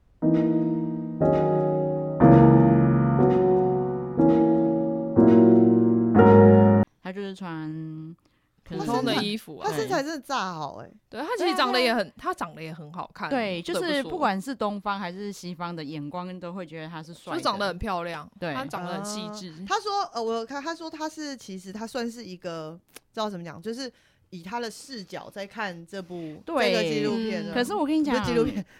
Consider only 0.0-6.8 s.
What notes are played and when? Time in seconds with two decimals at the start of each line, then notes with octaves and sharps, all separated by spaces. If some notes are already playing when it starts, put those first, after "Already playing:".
0.22 E3 A#3 D#4
1.20 D#3 F#3 C#4 G#4 D#5
2.20 C#2 C#3 E3 A#3
3.18 F#3 B3 F#4 B4
4.17 E3 A#3 C#4 E4
5.16 A#2 F#3 A#3 E4
6.15 G#2 F#3 C#4 F#4 A#4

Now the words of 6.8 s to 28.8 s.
他就是穿普通的衣服，啊。他身材真的炸好哎，欸，对他其实长得也很，他长得也很好看，对，就是不管是东方还是西方的眼光都会觉得他是帅，就长得很漂亮，对，他长得很细致，呃。他说呃，我有看他说他是其实他算是一个知道怎么讲，就是。以他的视角在看这部对这个纪录片，可是我跟你讲，纪录片